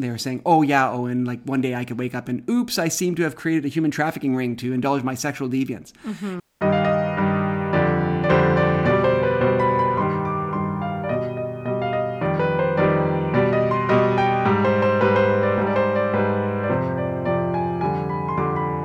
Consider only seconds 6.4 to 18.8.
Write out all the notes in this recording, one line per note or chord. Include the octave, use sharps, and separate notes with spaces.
G2 D#3 G3 D#5
F5
D#5
G2 D#3 G3
F2 D3 G3 D5
D5
F2 D3 G3 C5
D5
B2 G3 D5
C5
B4
B2 G3 C5
B5
B5
G2 D#3 G3 C6
D6
G2 D#3 G3 C6
F5
D5
B2 G3 D#5
D#5
B2 G3 D#5
F5
D#5
F2 D#3 G3 D5
B4
C5
F2 D#3 G3 D5
B2 G3 D5
D#5
C6
B2 G3 D#5
G5
G#2 G3
C5
C5
G#2 G3 B4
C5
D5
G#2 G3
D5
C5
D5
G#2 G3 B4
D5
F2 C3 F3 C5
D5
F2 C3 F3 D5
G#5
F2 D3 G3 G#5
B5
C6
F2 D3 G3 D6
B5